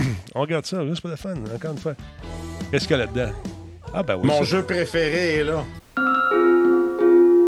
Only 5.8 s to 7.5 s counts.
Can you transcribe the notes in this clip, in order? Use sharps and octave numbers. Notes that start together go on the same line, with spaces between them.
C4 F6
E6
F6
F4 G#4
C4
F4 G#4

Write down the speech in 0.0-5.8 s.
On regarde ça, juste pour le fun, encore une fois. Qu'est-ce qu'il y a là-dedans? Ah, ben oui. Mon jeu préféré est là.